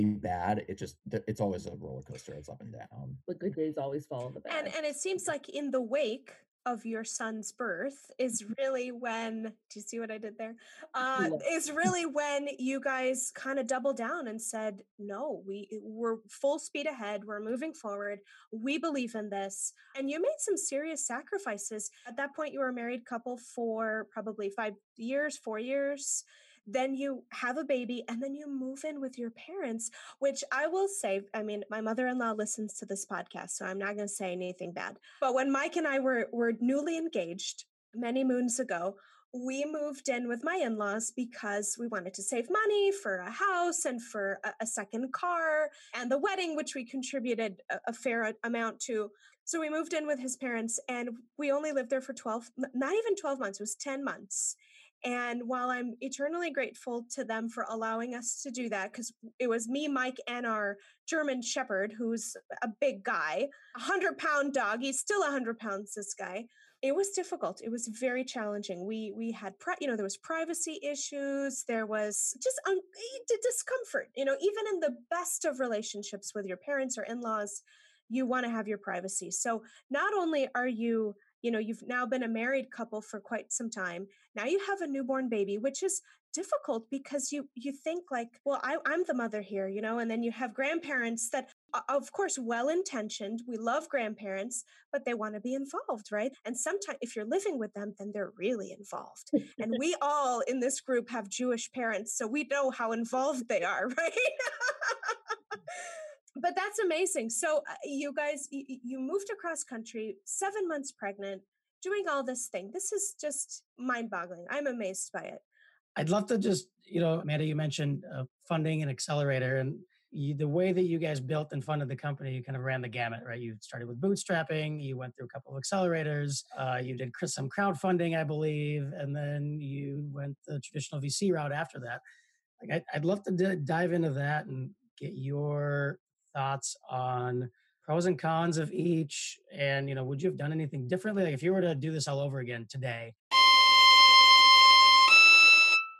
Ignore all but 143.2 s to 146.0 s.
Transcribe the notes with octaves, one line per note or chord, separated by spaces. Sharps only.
C6
E6